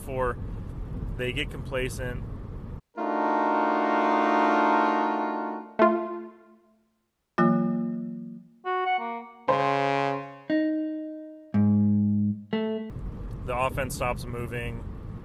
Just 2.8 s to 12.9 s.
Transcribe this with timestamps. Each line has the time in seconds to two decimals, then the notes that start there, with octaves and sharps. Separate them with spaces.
2.97 A3 D4 D#4 F4 F#4 A#4
5.79 A3 F4
7.38 E3 F#3 A#3 F4
8.65 F#4
8.86 F#5
8.99 A#3
9.49 C#3 C5
10.50 D#4
11.54 G#2
12.53 A3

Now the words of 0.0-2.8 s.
Four, they get complacent.